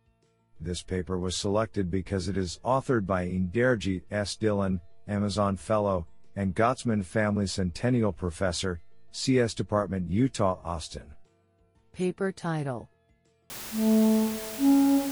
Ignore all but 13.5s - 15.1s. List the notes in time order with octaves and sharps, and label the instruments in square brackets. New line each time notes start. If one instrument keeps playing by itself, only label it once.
[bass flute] A3
C#4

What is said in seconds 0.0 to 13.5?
This paper was selected because it is authored by Inderjit S. Dhillon, Amazon Fellow, and Gottesman Family Centennial Professor, CS Department, Utah, Austin. Paper title